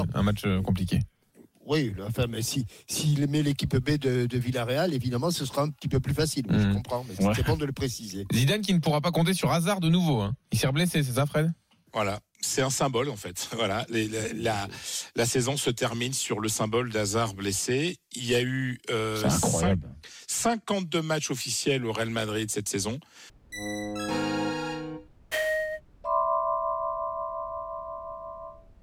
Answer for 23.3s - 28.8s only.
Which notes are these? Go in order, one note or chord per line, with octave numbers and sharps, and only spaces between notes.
G#2 B6
E6 G#6
D#3 B3 G#5 A#5 F6
D#5
D5 E5 B5 C6 D6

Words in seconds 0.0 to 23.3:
un match euh, compliqué. Oui, enfin, mais si s'il met l'équipe B de, de Villarreal, évidemment, ce sera un petit peu plus facile. Je Mhm. comprends, mais Ouais. c'était bon de le préciser. Zidane qui ne pourra pas compter sur hasard de nouveau. Hein. Il s'est reblessé, c'est ça, Fred? Voilà. C'est un symbole, en fait. Voilà. La, la, la saison se termine sur le symbole d'Hazard blessé. Il y a eu, euh, C'est incroyable. 52 matchs officiels au Real Madrid cette saison.